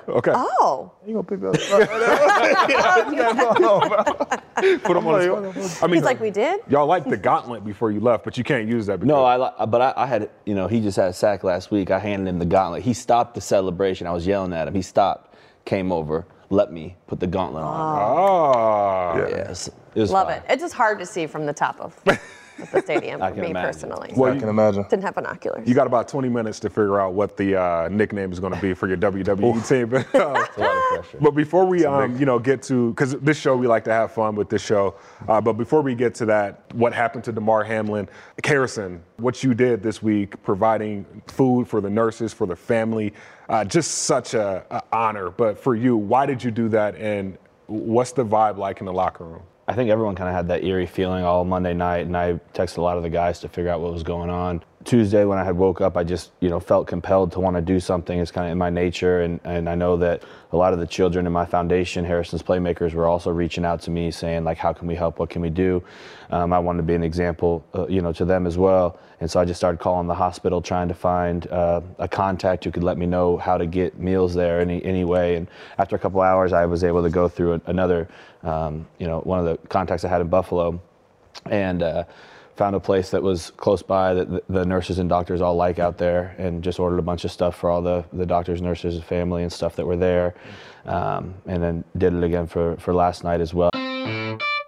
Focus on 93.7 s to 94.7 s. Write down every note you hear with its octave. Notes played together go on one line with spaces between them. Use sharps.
C4
A2
D5